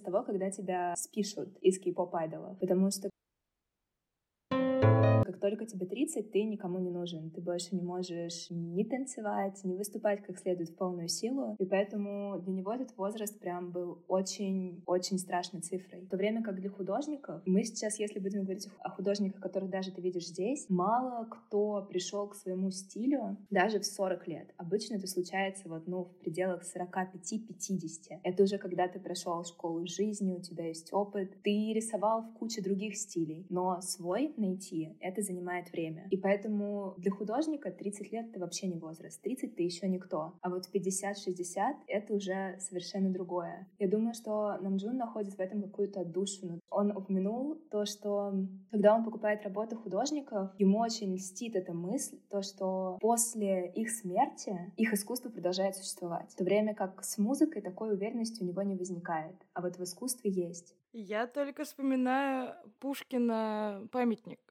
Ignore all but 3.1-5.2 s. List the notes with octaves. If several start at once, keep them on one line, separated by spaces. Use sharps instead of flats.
C4
A2
D#5